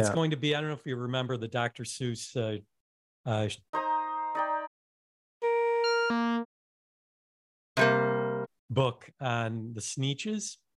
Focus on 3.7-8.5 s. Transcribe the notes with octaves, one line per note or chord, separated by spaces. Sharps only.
D#4 C5 A#5 D#6
D#4 D5 G5
A#4
F6
A#3
C3 G3 A#3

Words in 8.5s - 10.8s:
book on the Sneetches,